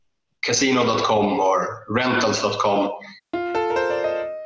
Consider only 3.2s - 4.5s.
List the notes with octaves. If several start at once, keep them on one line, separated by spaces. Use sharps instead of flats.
F4
A4
A#4
C5
D5
D#5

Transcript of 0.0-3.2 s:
casino.com or rentals.com.